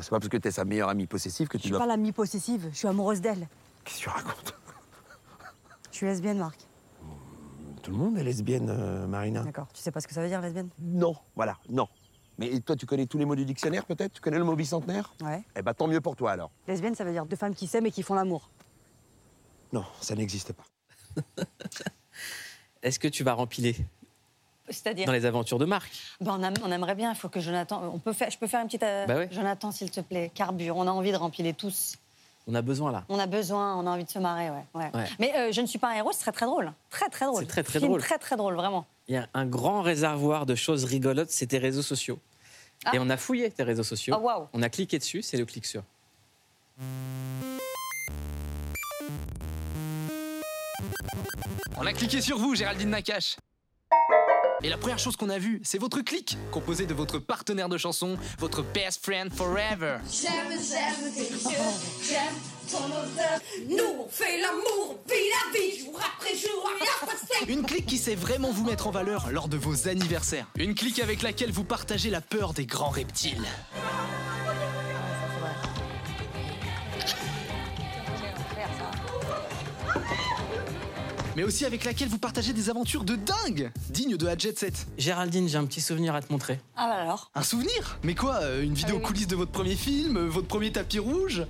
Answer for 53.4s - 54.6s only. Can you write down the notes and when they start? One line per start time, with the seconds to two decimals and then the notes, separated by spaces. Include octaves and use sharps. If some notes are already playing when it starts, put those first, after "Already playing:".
53.92 E5 G5 A#5
54.09 F#4 A4 A#4 D#5 F5 G5
54.27 G#4 C#5 E5 F5 G5 B5
54.44 C5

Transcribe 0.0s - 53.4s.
C'est pas parce que t'es sa meilleure amie possessive que Je tu suis dois. pas l'amie possessive, je suis amoureuse d'elle. Qu'est-ce que tu racontes? Je suis lesbienne, Marc. Tout le monde est lesbienne, euh, Marina. D'accord. Tu sais pas ce que ça veut dire, lesbienne? Non, voilà, non. Mais toi, tu connais tous les mots du dictionnaire, peut-être? Tu connais le mot bicentenaire? Ouais. Eh ben, tant mieux pour toi, alors. Lesbienne, ça veut dire deux femmes qui s'aiment et qui font l'amour. Non, ça n'existe pas. Est-ce que tu vas rempiler? C'est-à-dire? Dans les aventures de Marc? Ben, on, aime- on aimerait bien, il faut que Jonathan. On peut faire, je peux faire une petite. euh, Bah ouais. Jonathan, s'il te plaît, carbure. On a envie de rempiler tous. On a besoin là. On a besoin, on a envie de se marrer, ouais. ouais. Ouais. Mais euh, je ne suis pas un héros, ce serait très drôle. Très, très drôle. C'est très, très Film drôle. Très, très drôle, vraiment. Il y a un grand réservoir de choses rigolotes, c'est tes réseaux sociaux. Ah. Et on a fouillé tes réseaux sociaux. Ah, waouh. On a cliqué dessus, c'est le clic sur. On a cliqué sur vous, Géraldine Nakache.